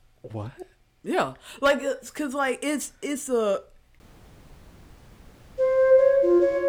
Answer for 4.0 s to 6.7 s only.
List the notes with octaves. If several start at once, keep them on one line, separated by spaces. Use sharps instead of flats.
C5
C#5
F4
C#5